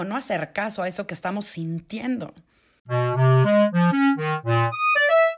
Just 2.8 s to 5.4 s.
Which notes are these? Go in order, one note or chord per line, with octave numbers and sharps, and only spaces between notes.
B2
C3
G#3
F3
C#4
D#3
A#2
D#6
D5
E5